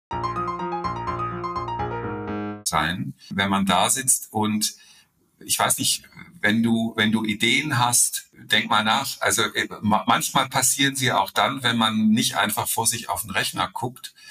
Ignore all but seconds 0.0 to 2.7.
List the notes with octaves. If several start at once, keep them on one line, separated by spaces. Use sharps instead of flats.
A#1 A#5
C6
F3 D#6
C6
F3 A#5
G#5
A#1 C6
A#5
A#1 C6
D#6
F3
C6
A#1 C6
A#5
A#1 G#4
A#4
G#2 A#4
G#2